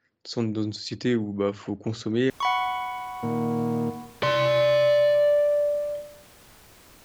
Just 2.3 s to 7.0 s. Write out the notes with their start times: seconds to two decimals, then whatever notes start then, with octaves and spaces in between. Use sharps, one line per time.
2.40 F#5 B5 C#6
3.23 A#2 D#3 A#3
4.23 D5 C6